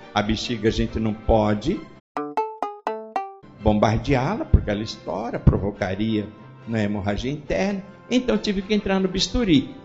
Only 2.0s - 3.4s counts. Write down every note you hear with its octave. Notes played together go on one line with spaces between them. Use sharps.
D3
A4
G#4
A3
G4